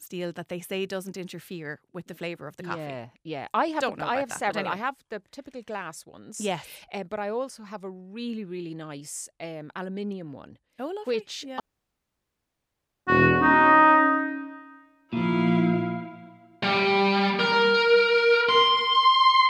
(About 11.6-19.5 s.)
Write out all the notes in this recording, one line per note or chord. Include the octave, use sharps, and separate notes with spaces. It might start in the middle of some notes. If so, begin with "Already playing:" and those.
E1 F#4
C#4 D#4
A#2 F3 E4 F5
G3
A#4
C6